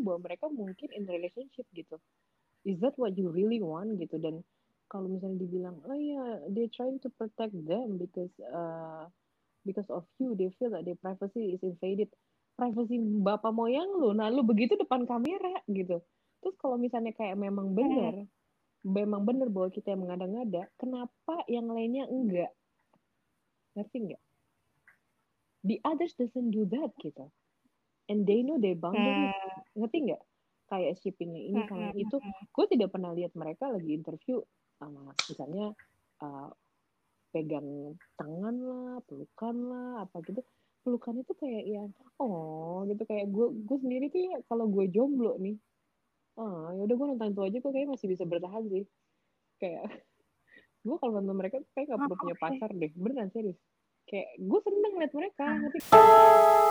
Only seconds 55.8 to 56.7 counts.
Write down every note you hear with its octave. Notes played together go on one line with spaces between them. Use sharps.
G#4 A4 E5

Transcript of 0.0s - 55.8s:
bahwa mereka mungkin in relationship gitu. Is that what you really want gitu? Dan kalau misalnya dibilang oh ya yeah, they trying to protect them because uh, because of you they feel that their privacy is invaded. Privacy bapak moyang lu nah lu begitu depan kamera gitu. Terus kalau misalnya kayak memang benar hmm. memang benar bahwa kita yang mengada-ngada kenapa yang lainnya enggak? Ngerti enggak the others doesn't do that gitu. And they know their boundaries hmm. ngerti nggak? Kayak shippingnya ini hmm. kayak hmm, itu hmm. gue tidak pernah lihat mereka lagi interview sama misalnya uh, pegang tangan lah pelukan lah apa gitu. Pelukan itu kayak yang oh gitu. Kayak gue gue sendiri tuh ya kalau gue jomblo nih ah ya udah gue nonton itu aja gue kayak masih bisa bertahan sih. Kayak gue kalau nonton mereka kayak gak perlu punya pacar deh. Beneran serius kayak gue seneng liat mereka ah. ngerti